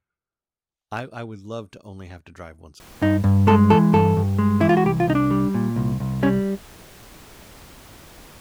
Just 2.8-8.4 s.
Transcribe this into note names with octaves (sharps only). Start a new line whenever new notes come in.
G2 D#4
G2
G#3 A4
E3 A4
G2 A4
G2
G#3
E3 E4
F4
F#4
C2 G4
F4
C2 D#4
D4
G3
A#2
C2
C2
G3 C#4